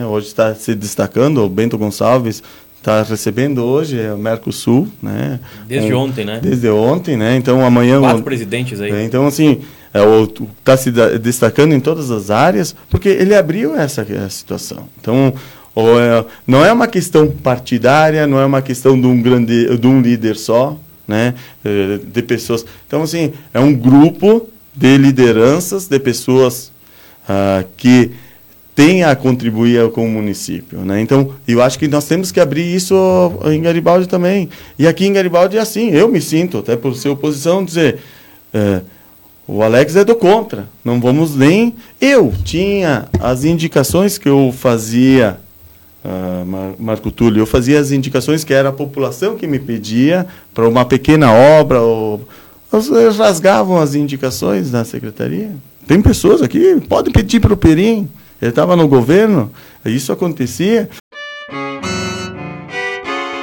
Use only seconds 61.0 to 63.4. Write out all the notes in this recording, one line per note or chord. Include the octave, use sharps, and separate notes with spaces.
D5
C#3 C#4 G#4
F2 A2 F#3 G3 E6 F#6
D3 F3
G4 B4 F#5
C#4 F4 G#4 A4 F#5 C6